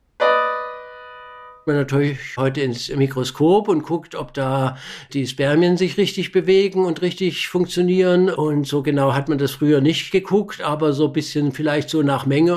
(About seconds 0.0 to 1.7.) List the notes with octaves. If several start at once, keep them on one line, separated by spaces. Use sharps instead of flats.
B4 D5 D#5